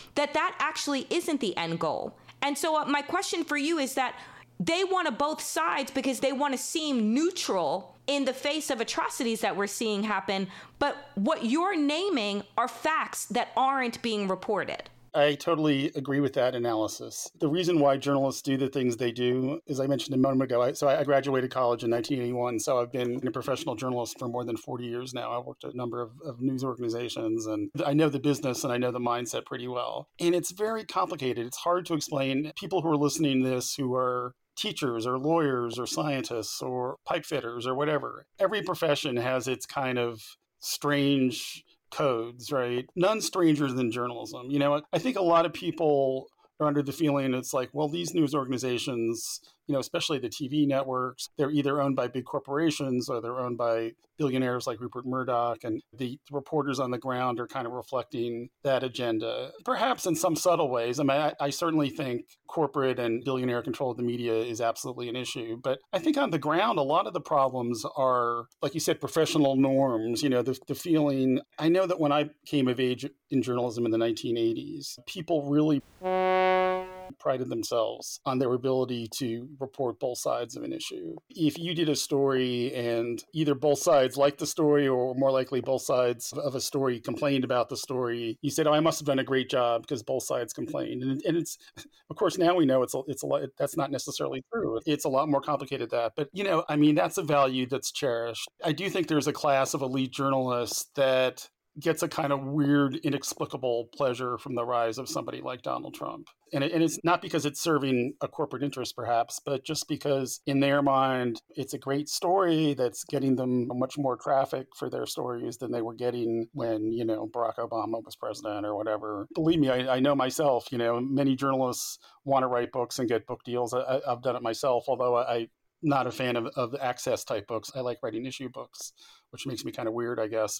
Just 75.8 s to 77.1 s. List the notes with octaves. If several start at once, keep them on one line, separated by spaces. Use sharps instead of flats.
F#3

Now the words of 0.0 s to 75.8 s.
that that actually isn't the end goal. And so, uh, my question for you is that they want to both sides because they want to seem neutral in the face of atrocities that we're seeing happen. But what you're naming are facts that aren't being reported. I totally agree with that analysis. The reason why journalists do the things they do, as I mentioned a moment ago, I, so I graduated college in 1981. So I've been a professional journalist for more than 40 years now. I've worked at a number of, of news organizations and I know the business and I know the mindset pretty well. And it's very complicated. It's hard to explain. People who are listening to this who are teachers or lawyers or scientists or pipe fitters or whatever. Every profession has its kind of strange codes, right? None stranger than journalism. You know, I think a lot of people are under the feeling it's like, well, these news organizations you know, especially the TV networks, they're either owned by big corporations or they're owned by billionaires like Rupert Murdoch, and the reporters on the ground are kind of reflecting that agenda, perhaps in some subtle ways. I mean, I, I certainly think corporate and billionaire control of the media is absolutely an issue, but I think on the ground, a lot of the problems are, like you said, professional norms. You know, the, the feeling. I know that when I came of age in journalism in the 1980s, people really